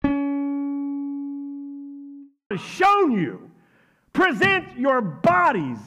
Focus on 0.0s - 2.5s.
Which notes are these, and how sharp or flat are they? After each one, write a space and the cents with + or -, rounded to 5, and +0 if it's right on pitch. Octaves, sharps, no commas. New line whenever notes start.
C#4 +30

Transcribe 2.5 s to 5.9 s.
has shown you Present your bodies